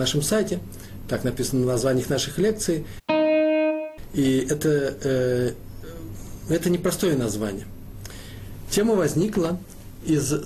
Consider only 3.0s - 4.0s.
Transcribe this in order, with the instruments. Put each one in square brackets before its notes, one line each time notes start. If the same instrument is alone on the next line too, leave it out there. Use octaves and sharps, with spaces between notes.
[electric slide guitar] D#4